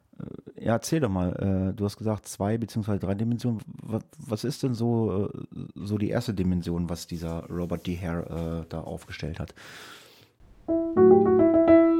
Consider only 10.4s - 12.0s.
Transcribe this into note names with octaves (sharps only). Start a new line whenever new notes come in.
E4
A2 F#3 F#4
G4
F#4
E4
E4
E4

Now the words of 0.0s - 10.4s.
Äh, ja, erzähl doch mal. Äh, du hast gesagt zwei beziehungsweise drei Dimensionen. Was, ist denn so äh, so die erste Dimension, was dieser Robert D. Hare äh, da aufgestellt hat?